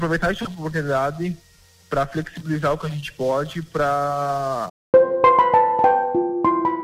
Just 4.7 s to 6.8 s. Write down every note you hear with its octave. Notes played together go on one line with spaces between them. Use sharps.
C5
B4 C6
B5
B4 A5
A5
B4 G5
F4
E4 C6
B5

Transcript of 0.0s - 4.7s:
aproveitar essa oportunidade para flexibilizar o que a gente pode, para